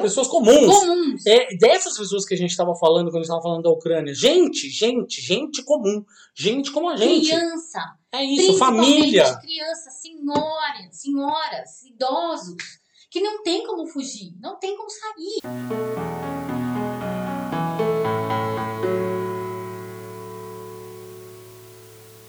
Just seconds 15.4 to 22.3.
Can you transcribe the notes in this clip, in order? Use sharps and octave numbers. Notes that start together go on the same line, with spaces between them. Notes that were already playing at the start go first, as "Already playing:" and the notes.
B2
A3
E2
C#4
B2
G#3
B1
C#4
E3
A3
A2
A2
A2
F#3